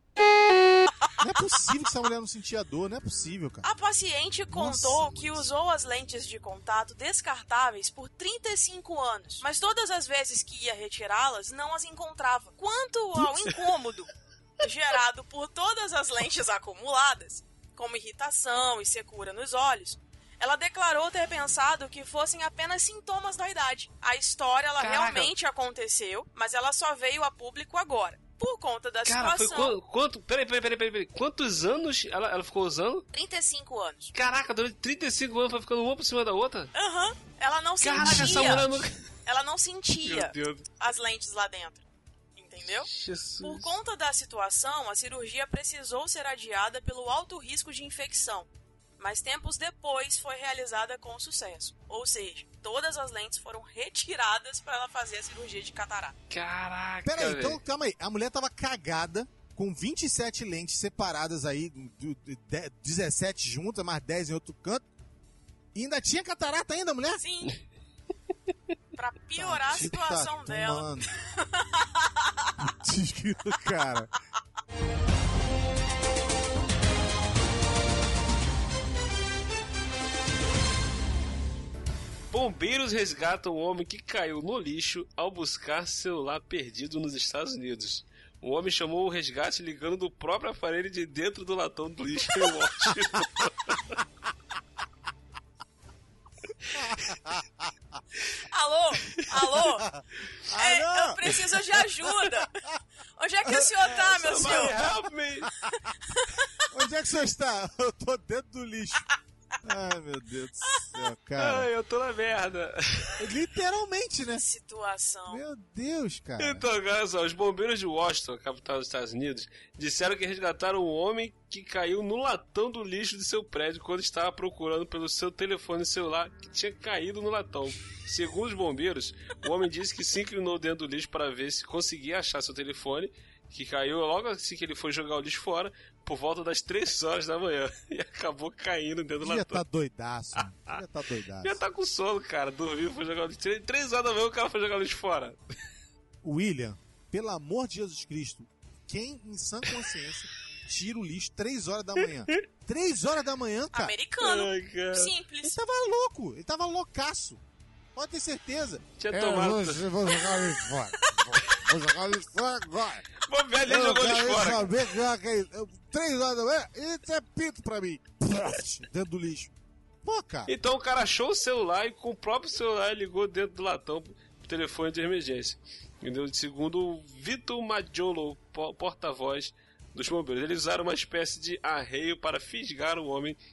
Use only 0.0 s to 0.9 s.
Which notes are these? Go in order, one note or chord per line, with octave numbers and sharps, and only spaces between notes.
G#4
F#4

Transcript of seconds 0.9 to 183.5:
não é possível que essa mulher não sentia dor, não é possível, cara. A paciente Nossa, contou mano. que usou as lentes de contato descartáveis por 35 anos, mas todas as vezes que ia retirá-las, não as encontrava. Quanto ao incômodo gerado por todas as lentes acumuladas, como irritação e secura nos olhos, ela declarou ter pensado que fossem apenas sintomas da idade. A história ela Caraca. realmente aconteceu, mas ela só veio a público agora. Por conta da Cara, foi situação. quanto, quanto. Peraí, peraí, peraí, peraí. Quantos anos ela, ela ficou usando? 35 anos. Caraca, durante 35 anos foi ficando uma por cima da outra? Aham. Ela não Caraca, sentia. essa mulher não. Ela não sentia as lentes lá dentro. Entendeu? Jesus. Por conta da situação, a cirurgia precisou ser adiada pelo alto risco de infecção. Mas tempos depois foi realizada com sucesso. Ou seja, todas as lentes foram retiradas para ela fazer a cirurgia de catarata. Caraca. Pera aí, velho. então calma aí. A mulher tava cagada, com 27 lentes separadas aí, do, do- de- 17 juntas, mais 10 em outro canto. E ainda tinha catarata ainda, mulher? Sim. Pra piorar a Tá situação dela. tomando. Cara. Bombeiros resgatam o homem que caiu no lixo ao buscar celular perdido nos Estados Unidos. O homem chamou o resgate ligando do próprio aparelho de dentro do latão do lixo em Washington. Alô? É, eu preciso de ajuda. Onde é que o senhor tá, meu senhor? help me! Onde é que você está? Eu tô dentro do lixo. Ai, meu Deus do céu, cara. Ai, eu tô na merda. Literalmente, né? Situação. Meu Deus, cara. Então, olha só, os bombeiros de Washington, capital dos Estados Unidos, disseram que resgataram um homem que caiu no latão do lixo de seu prédio quando estava procurando pelo seu telefone celular que tinha caído no latão. Segundo os bombeiros, o homem disse que se inclinou dentro do lixo para ver se conseguia achar seu telefone, que caiu logo assim que ele foi jogar o lixo fora, por volta das 3 horas da manhã, e acabou caindo dentro latão. tá doidaço, mano. Devia tá doidaço. Já tá com sono, cara. Dormiu, foi jogar o lixo. 3 horas da manhã o cara foi jogar o lixo fora. William, pelo amor de Jesus Cristo, quem em sã consciência tira o lixo 3 horas da manhã? 3 horas da manhã, cara? Americano. Ai, cara. Ele Simples. tava louco, ele tava loucaço. Pode ter certeza. Tinha É, tomado. vou, vou jogar o lixo fora. Vou, Vou jogar o lixo fora agora. Vou ver, ele jogou eles fora. saber que é que é isso. Eu- Três horas da manhã, isso é pinto pra mim. Dentro do lixo. Pô, cara. Então o cara achou o celular e com o próprio celular ligou dentro do latão pro telefone de emergência. Entendeu? Segundo o Vitor Majolo, po- porta-voz dos bombeiros. Eles usaram uma espécie de arreio para fisgar o homem